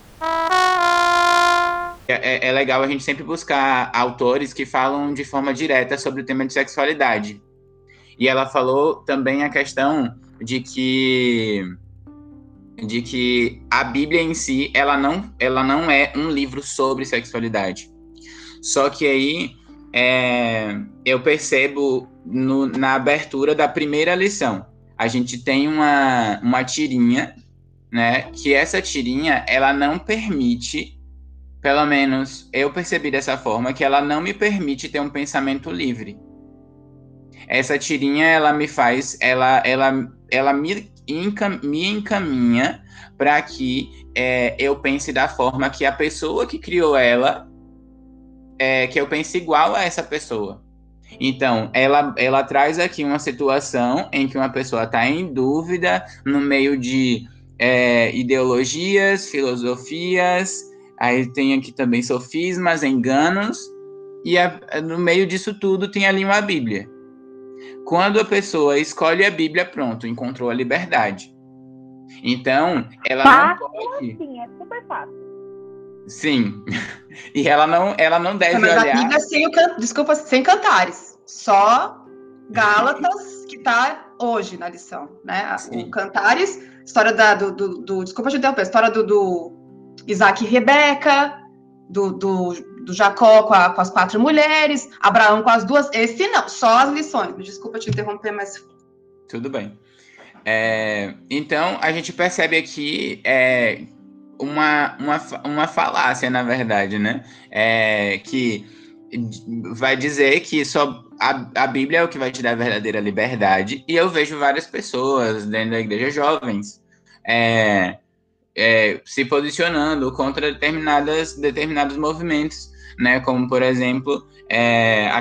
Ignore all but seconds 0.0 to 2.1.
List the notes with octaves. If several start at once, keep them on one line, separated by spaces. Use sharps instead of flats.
E4
F#4
F4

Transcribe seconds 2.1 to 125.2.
é, é, legal a gente sempre buscar autores que falam de forma direta sobre o tema de sexualidade. E ela falou também a questão de que de que a Bíblia em si ela não ela não é um livro sobre sexualidade. Só que aí é, eu percebo no, na abertura da primeira lição. A gente tem uma, uma tirinha, né? Que essa tirinha, ela não permite, pelo menos eu percebi dessa forma, que ela não me permite ter um pensamento livre. Essa tirinha, ela me faz, ela, ela, ela me, encam, me encaminha para que é, eu pense da forma que a pessoa que criou ela é, que eu pense igual a essa pessoa. Então, ela, ela traz aqui uma situação em que uma pessoa está em dúvida no meio de é, ideologias, filosofias, aí tem aqui também sofismas, enganos, e a, no meio disso tudo tem ali uma Bíblia. Quando a pessoa escolhe a Bíblia, pronto, encontrou a liberdade. Então, ela fácil, não pode. Sim, é super fácil. Sim. E ela não, ela não deve Mas olhar. a Bíblia sem o can... desculpa, sem cantares. Só Gálatas que está hoje na lição, né? Sim. O Cantares, história da, do, do, do desculpa te interromper, história do, do Isaac e Rebeca, do, do, do Jacó com, a, com, as quatro mulheres, Abraão com as duas. Esse não, só as lições. Desculpa te interromper, mas. Tudo bem. É, então, a gente percebe aqui é, uma, uma, uma falácia, na verdade, né? É, que vai dizer que só a, a Bíblia é o que vai te dar a verdadeira liberdade. E eu vejo várias pessoas dentro da igreja jovens é, é, se posicionando contra determinadas, determinados movimentos, né? Como, por exemplo, é, a